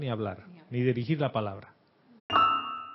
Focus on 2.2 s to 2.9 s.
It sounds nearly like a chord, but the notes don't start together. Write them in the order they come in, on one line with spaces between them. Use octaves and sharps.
F7 D#6 E6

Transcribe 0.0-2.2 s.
ni hablar, ni dirigir la palabra.